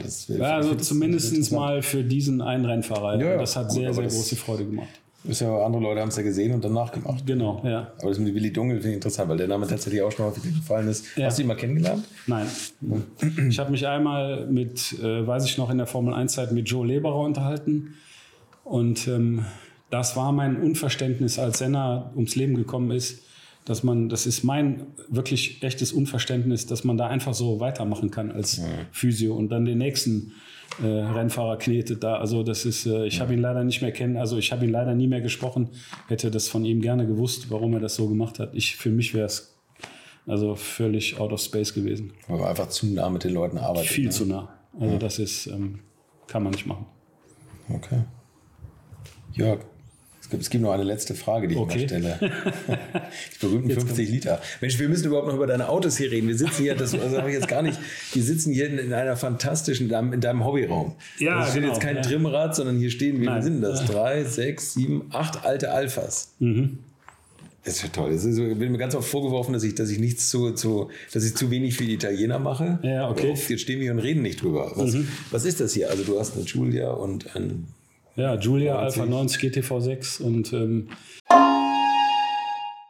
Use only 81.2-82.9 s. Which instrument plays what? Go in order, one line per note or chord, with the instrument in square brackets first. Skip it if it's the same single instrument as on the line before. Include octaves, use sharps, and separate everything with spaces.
[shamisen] C#3 F4 [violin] G#5 A#5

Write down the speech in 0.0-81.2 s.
Das, ja, also zumindest mal für diesen einen Rennfahrer. Ja, das hat gut, sehr, sehr große Freude gemacht. Ist ja, andere Leute haben es ja gesehen und danach gemacht. Genau, ja. Aber das mit Willi Dungel finde ich interessant, weil der Name tatsächlich auch schon mal gefallen ist. Ja. Hast du ihn mal kennengelernt? Nein. Ich habe mich einmal mit, äh, weiß ich noch, in der Formel 1-Zeit mit Joe Leberer unterhalten. Und ähm, das war mein Unverständnis, als Senna ums Leben gekommen ist, dass man, das ist mein wirklich echtes Unverständnis, dass man da einfach so weitermachen kann als ja. Physio und dann den nächsten äh, Rennfahrer knetet da. Also das ist, äh, ich ja. habe ihn leider nicht mehr kennen, also ich habe ihn leider nie mehr gesprochen, hätte das von ihm gerne gewusst, warum er das so gemacht hat. Ich, für mich wäre es also völlig out of space gewesen. Aber einfach zu nah mit den Leuten arbeitet. Viel ne? zu nah. Also ja. das ist, ähm, kann man nicht machen. Okay. Jörg, es gibt noch eine letzte Frage, die ich okay. mal stelle. die berühmten jetzt 50 kommt. Liter. Mensch, wir müssen überhaupt noch über deine Autos hier reden. Wir sitzen hier, das also habe ich jetzt gar nicht, wir sitzen hier in, in einer fantastischen, in deinem, in deinem Hobbyraum. Ja, das steht genau, jetzt kein ja. Trimrad, sondern hier stehen, wie Nein. sind das? Drei, sechs, sieben, acht alte Alphas. Mhm. Das ist ja toll. Es wird mir ganz oft vorgeworfen, dass ich, dass ich nichts zu, zu, dass ich zu wenig für die Italiener mache. Ja, okay. Oft, jetzt stehen wir und reden nicht drüber. Was, mhm. was ist das hier? Also du hast eine Julia und ein ja, Julia Alpha 90 GTV6 und ähm,